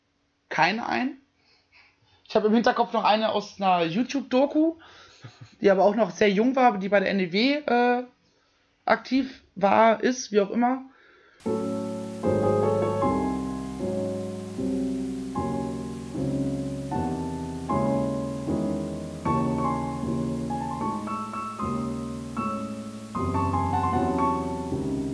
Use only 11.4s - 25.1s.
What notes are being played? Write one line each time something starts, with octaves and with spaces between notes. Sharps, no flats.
A2 F#3 C#4 A4
G#1 G#2 D#3 F#3 A3 G#4 C5
G#4 C5
A4 C#5
A4 C#5
C2 C3 D#3 G#5 C6
G#2 F#3 C#4
C2 C3 F#3 C4
D#2 C#3 F#3 C#4 G#5 C6
C#2 C#3 F#3 C4 D#4
E2 C3 D#3 F#5 A5
D#2 C#3 G#3 C#4 E4 G#5 C6
E2 D#3 G#3 C#4 E4
D#2 C#3 E3 A5 C#6
C#6
G#5 C6
D#2 C#3 E3
G#5
A5
C6
A2 G#3 D#4 A5 C#6
C#6 E6
C#6 E6
D#2 C#3 G#3 C6 D#6
A2 G#3 C#4 C#6 E6
F#1 E2 C3 C6 D#6
A5 C#6
G#5 C6
F#5 A5
C6
E2 C3 F#3 C#4 E4 F#5 A5
A5 C#6
C#2 C3 D#3